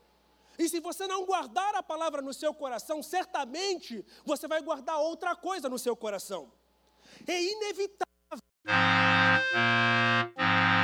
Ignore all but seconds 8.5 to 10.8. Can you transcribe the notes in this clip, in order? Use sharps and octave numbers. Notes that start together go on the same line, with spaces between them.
G#2 F3 C4 C5
A#2 A#3
G#2 F3 C4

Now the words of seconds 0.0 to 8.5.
E se você não guardar a palavra no seu coração, certamente você vai guardar outra coisa no seu coração. É inevitável.